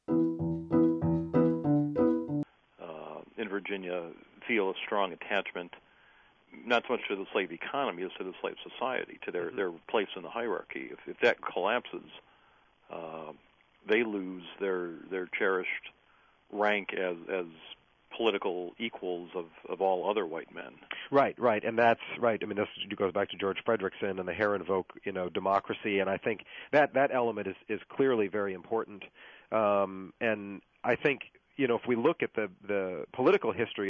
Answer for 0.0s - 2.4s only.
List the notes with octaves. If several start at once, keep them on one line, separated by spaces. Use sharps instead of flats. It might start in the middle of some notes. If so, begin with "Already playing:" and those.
E3 B3 E4
E2
E3 B3 E4
E2
E3 B3 E4
D3
B3 E4 B4
D3